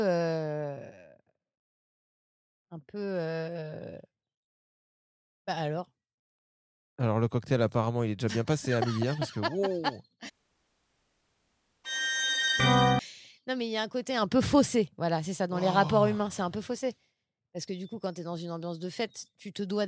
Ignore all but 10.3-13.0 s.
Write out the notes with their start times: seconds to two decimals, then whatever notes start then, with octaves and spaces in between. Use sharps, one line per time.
11.88 G6 A#6
12.59 C2 B3 C4 D6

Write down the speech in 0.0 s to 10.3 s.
euh, un peu. euh, Bah alors? Alors, le cocktail, apparemment, il est déjà bien passé, Amélie, hein, parce que. wow.